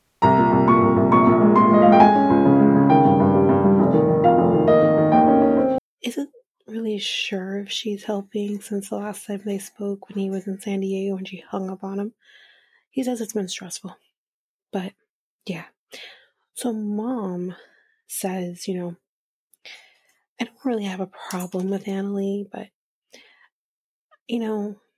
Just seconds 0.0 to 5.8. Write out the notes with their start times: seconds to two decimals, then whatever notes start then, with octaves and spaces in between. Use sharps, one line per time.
0.22 C2 A#5
0.38 A#2
0.52 C2
0.68 A#2 C#6
0.82 C2
0.96 C2
1.12 A#1 C#6
1.26 A#1
1.41 G#3
1.56 A#2 C6
1.71 G#3 D#5
1.82 F5
1.86 G#3
1.92 G5
2.00 G#3 G#5
2.15 C#4
2.30 C#2
2.45 C#3
2.60 G#3
2.75 C#3
2.90 D#3 G5
3.05 G2
3.20 G2
3.34 G3
3.49 G2
3.64 G3
3.79 F1
3.94 D#3
4.09 D#3
4.23 F2 F5
4.38 F1
4.53 D#3
4.67 A#3 D#5
4.82 D#3
4.98 D#3
5.12 D#2 G5
5.28 C#4
5.41 C#4
5.57 C4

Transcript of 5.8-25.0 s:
isn't really sure if she's helping since the last time they spoke when he was in San Diego and she hung up on him. He says it's been stressful. But yeah. So mom says, you know, I don't really have a problem with Anali, but you know,